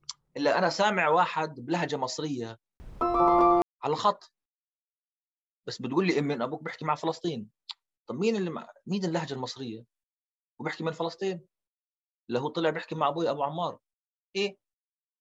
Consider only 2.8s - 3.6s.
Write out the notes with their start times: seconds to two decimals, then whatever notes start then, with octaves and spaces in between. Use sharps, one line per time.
3.01 F4 E6
3.14 D6
3.19 F3
3.28 C6
3.38 F4 D6